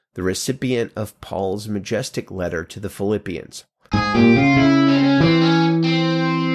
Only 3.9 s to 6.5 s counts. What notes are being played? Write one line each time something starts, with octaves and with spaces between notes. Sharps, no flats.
G#2 G#4
A#2 G4
C#3 F4
C#3 E4
C#4
C4
C#4
E3 C4
C#4
C4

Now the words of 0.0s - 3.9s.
the recipient of Paul's majestic letter to the Philippians